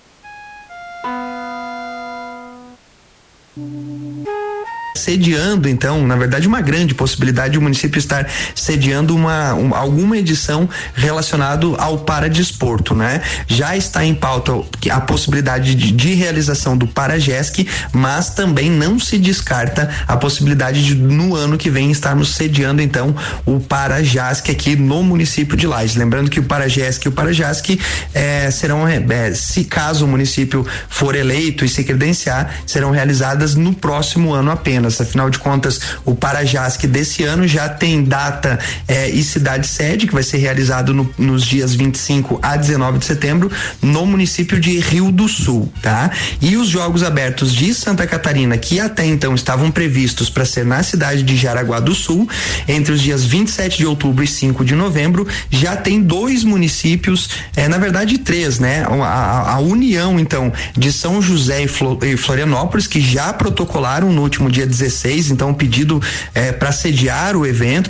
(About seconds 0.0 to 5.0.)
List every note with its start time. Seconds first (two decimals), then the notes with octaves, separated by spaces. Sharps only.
0.24 G#5
0.70 F5
1.04 B3
3.57 C3 D4
4.25 G#4 A5
4.65 A#5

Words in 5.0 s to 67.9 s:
sediando, então, na verdade, uma grande possibilidade de um município estar sediando uma, um, alguma edição relacionado ao paradesporto, né? Já está em pauta a possibilidade de, de realização do Paragesc, mas também não se descarta a possibilidade de no ano que vem estarmos sediando então o Parajasc aqui no município de Lages. Lembrando que o Parajesc e o Parajasc eh, serão, eh, se caso o município for eleito e se credenciar, serão realizadas no próximo ano apenas. Afinal de contas, o Parajasc desse ano já tem data eh, e cidade sede que vai ser realizado no, nos dias 25 a 19 de setembro no município de Rio do Sul, tá? E os Jogos Abertos de Santa Catarina, que até então estavam previstos para ser na cidade de Jaraguá do Sul, entre os dias 27 de outubro e 5 de novembro, já tem dois municípios, é, na verdade três, né? A, a, união, então, de São José e, e, Florianópolis, que já protocolaram no último dia 16, então, um pedido é, para sediar o evento,